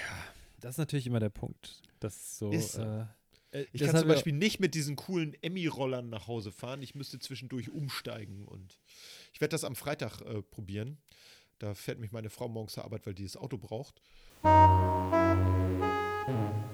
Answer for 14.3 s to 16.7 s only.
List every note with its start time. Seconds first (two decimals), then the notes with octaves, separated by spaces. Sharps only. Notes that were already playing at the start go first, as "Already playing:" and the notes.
14.44 F#2 D#4
15.12 E4
15.81 G#4
16.28 C3
16.35 A2
16.42 G#2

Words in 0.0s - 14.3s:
Das ist natürlich immer der Punkt. Das ist so. Ist äh, äh, Ich kann zum Beispiel nicht mit diesen coolen Emmy-Rollern nach Hause fahren. Ich müsste zwischendurch umsteigen und ich werde das am Freitag äh, probieren. Da fährt mich meine Frau morgens zur Arbeit, weil die das Auto braucht